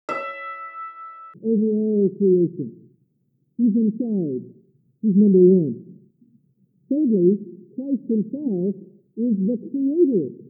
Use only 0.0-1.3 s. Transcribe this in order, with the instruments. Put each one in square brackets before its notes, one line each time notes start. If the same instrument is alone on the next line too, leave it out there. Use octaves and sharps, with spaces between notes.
[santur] E5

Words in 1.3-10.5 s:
over all creation. He's in charge. He's number one. Thirdly, Christ himself is the creator